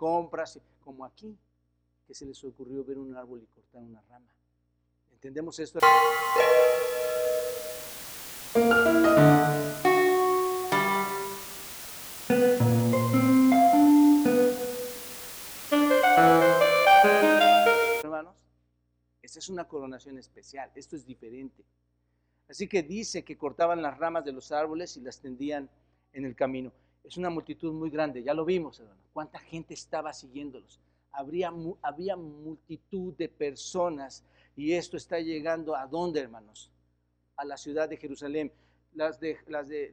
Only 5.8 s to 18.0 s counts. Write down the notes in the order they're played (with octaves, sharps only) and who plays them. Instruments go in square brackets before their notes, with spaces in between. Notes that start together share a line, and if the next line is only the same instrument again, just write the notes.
[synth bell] A#4 G5 C6 C#6 F6 B6
A#4 B4 D#5
[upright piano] A#3
F6
E4
D#5
D3
[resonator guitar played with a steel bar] F#4
G3
[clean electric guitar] B3
A#2
C5
C4
F5
D4
B3
[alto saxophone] D4
C5
F#5
E3
C5
D5
G5
G#3
D#4
F5
A#4